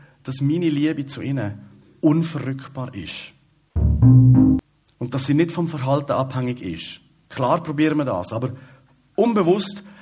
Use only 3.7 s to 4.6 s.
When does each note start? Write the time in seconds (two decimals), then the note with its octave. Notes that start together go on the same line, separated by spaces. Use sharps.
3.76 A1 D2
4.02 C2 B2 C4
4.35 D1 C#2 D#3 C4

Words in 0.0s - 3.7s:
dass meine Liebe zu ihnen unverrückbar ist.